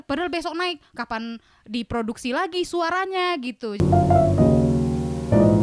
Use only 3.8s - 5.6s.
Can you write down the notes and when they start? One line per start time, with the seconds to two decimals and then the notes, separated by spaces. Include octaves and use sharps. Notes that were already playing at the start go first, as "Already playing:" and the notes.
Already playing: G1 F#2 D3 F3
3.92 F5
4.10 F5
4.15 E5
4.38 D#2 C#3 F#3 D#5
5.31 A#1 G#2 E3 D5
5.40 D#5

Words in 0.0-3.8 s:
Padahal besok naik, kapan diproduksi lagi suaranya gitu.